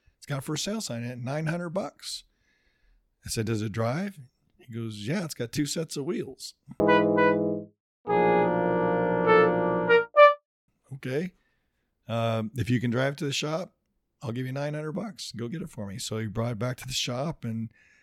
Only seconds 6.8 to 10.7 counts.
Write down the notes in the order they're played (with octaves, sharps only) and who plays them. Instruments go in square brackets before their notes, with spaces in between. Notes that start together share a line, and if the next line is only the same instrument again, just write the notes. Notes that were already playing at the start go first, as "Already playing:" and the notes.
Already playing: [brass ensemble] G#2 E3 G#3
B4
B4
B1 A#2 F3 A#3 D4 G#4
A4
A#4
D5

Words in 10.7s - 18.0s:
Okay. Um, if you can drive to the shop, I'll give you 900 bucks. Go get it for me. So he brought it back to the shop and